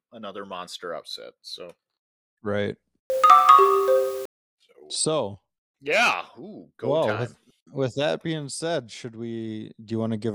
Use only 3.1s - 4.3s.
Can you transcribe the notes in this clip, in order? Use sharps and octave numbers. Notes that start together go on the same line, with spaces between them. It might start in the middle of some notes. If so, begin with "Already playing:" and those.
Already playing: C5
D#6
F#5 D6 E6
C#6 D#6
G4
C5